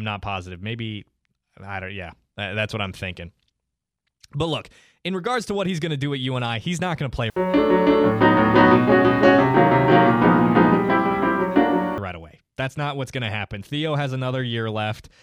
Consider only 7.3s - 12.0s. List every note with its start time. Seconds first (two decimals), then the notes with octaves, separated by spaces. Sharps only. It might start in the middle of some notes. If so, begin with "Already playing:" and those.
7.36 F#3
7.54 A3 D4
7.70 F#3
7.87 A3 D4
8.04 A2
8.21 F#3 B3 D#4 F#4
8.37 A2
8.54 F#3 B3 D#4 F#4
8.71 B2
8.87 G#3 C#4 F#4
9.05 B2
9.21 G#3 C#4 F#4
9.38 C3
9.54 D#3 F#3 A#3
9.71 C3
9.88 D#3 F#3 A#3
10.05 A#2
10.21 F3 G#3 B3 D#4
10.38 A#2
10.55 F3 G#3 B3 D#4
10.72 G3
10.88 C4 E4 G4
11.05 G3
11.22 C4 E4 G4
11.39 F#3
11.56 A#3 D4 F#4
11.72 F#3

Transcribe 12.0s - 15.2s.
right away. That's not what's going to happen. Theo has another year left.